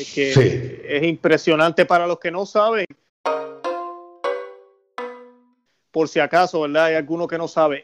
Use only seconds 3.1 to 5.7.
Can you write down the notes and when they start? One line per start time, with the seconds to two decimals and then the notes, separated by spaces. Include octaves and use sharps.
3.26 C#3 A#4 D#5
3.64 F4 C5
4.24 G4 B4 C#5
4.98 B3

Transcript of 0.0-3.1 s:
Que es impresionante para los que no saben,